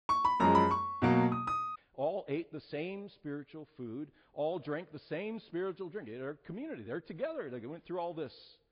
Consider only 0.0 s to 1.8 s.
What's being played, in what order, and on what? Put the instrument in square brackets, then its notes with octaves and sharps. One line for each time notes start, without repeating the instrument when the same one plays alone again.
[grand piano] C#6
B5
F#2 F3 G#3 A#5
B5
C#6
B2 F#3 A#3
D#6
D#6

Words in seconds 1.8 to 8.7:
All ate the same spiritual food. All drank the same spiritual drink. They're a community. They're together. They went through all this.